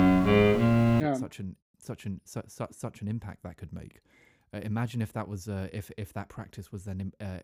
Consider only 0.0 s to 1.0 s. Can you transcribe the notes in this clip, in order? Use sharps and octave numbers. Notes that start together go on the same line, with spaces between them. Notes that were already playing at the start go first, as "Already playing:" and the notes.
Already playing: F#2
G#2
A#2